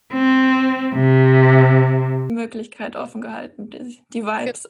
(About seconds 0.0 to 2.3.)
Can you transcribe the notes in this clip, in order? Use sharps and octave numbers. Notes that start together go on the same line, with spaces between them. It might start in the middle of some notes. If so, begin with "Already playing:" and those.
C4
C3